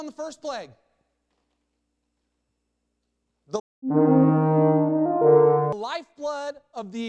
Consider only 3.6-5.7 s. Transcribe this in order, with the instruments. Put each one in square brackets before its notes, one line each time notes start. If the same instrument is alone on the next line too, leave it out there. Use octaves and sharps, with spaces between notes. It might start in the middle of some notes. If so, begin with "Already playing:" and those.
[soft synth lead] C4
[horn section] D#3 [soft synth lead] D4
[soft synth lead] C4
D#4
D#4
D4
D4
D#4
F4
[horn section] D3 [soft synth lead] A#4